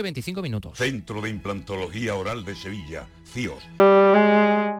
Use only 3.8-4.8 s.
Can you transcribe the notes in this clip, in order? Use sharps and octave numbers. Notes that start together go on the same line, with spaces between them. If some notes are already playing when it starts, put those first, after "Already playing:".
Already playing: G3
G#3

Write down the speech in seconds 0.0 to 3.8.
25 minutos. Centro de Implantología Oral de Sevilla, CIOS,